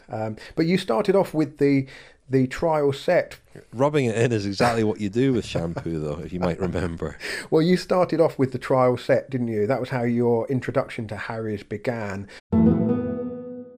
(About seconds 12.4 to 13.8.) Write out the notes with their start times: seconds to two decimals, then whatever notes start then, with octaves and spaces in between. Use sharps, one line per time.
12.52 A2 A3
12.57 E3
12.66 B3
12.71 A3
12.89 B3